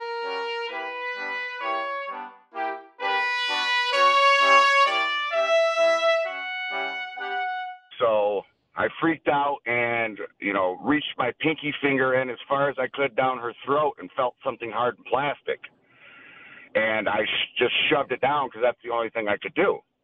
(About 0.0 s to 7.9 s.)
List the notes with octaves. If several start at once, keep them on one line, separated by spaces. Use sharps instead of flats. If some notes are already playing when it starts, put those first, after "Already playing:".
Already playing: A#4
G3 C#4 F#4
A#3 E4 G4 B4
G3 B3 D4
A#3 E4 G4 C#5
G3 B3 D4
A#3 E4 G4
A#3 D4 G4 B4
B3 D4 F#4
C#4 F#4 C#5
G3 C#4 E4 G4
A#3 E4 G4 D5
C#4 G4 E5
G3 B3 E4
C#4 F#4 F#5
G3 C#4 E4 G4
B3 D4 G4 F#5